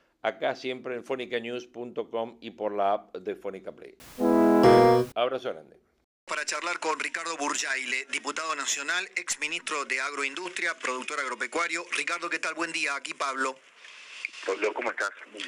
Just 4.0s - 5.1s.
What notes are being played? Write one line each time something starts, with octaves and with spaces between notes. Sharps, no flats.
G#3 B3 E4
B2 A#3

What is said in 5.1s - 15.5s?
Abrazo grande. Para charlar con Ricardo Burjaile, diputado nacional, ex ministro de Agroindustria, productor agropecuario. Ricardo, ¿qué tal? Buen día. Aquí Pablo. ¿Cómo estás?